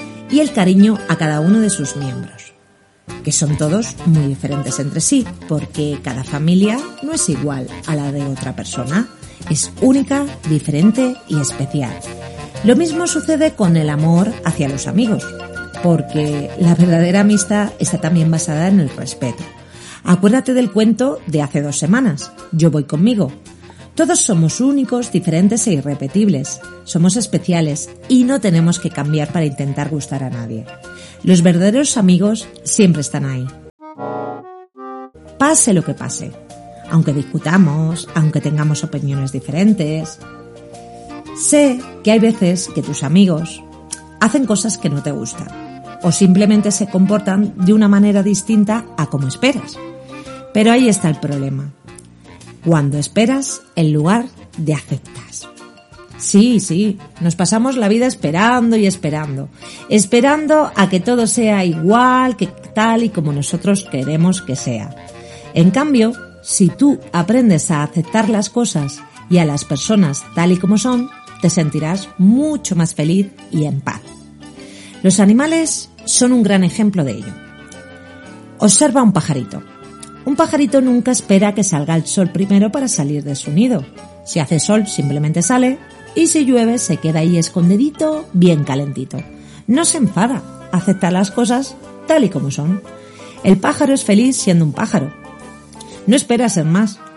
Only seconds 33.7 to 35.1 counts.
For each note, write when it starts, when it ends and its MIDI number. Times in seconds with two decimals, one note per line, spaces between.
33.81 33.92 63
33.97 34.39 46
33.97 34.39 50
33.97 34.39 56
33.97 34.39 59
33.97 34.39 61
34.42 34.63 66
34.77 35.05 60
34.77 35.05 67